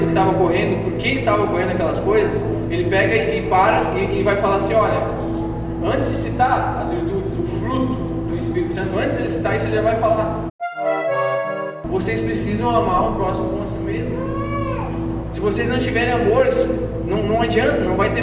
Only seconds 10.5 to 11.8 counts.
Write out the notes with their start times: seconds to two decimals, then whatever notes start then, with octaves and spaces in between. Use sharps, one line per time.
10.61 F5
10.73 D#3 G3
10.85 E5
11.08 C3 C#5
11.42 D#3 G3